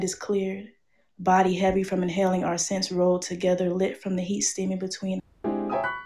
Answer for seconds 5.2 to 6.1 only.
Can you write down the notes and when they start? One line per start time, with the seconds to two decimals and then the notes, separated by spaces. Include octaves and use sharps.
5.44 G#3 C4 D4 E4 G4 G#4
5.69 C#5 E5 G5 G#5 A#5 D#6
5.83 B5 C#6 F#6 B6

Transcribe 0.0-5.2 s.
is cleared, body heavy from inhaling our scents rolled together, lit from the heat steaming between